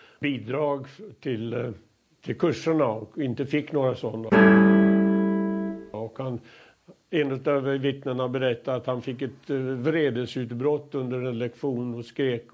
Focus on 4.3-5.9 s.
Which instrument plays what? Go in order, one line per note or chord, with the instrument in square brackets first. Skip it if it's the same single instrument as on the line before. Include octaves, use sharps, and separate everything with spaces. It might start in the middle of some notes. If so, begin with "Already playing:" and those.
[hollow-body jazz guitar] G3 A3 C#4 E4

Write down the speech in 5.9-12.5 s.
Och han, en av vittnena berättade att han fick ett eh, vredesutbrott under en lektion och skrek